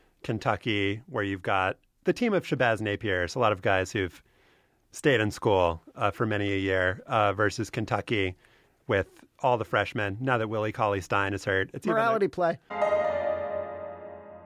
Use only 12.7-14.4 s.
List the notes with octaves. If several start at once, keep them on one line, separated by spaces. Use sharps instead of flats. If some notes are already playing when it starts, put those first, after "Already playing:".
Already playing: F2 G#3 F5
D#5
D5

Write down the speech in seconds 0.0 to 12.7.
Kentucky, where you've got the team of Shabazz Napier, so a lot of guys who've stayed in school uh, for many a year, uh, versus Kentucky with all the freshmen. Now that Willie Cauley Stein is hurt, it's even a- Morality play.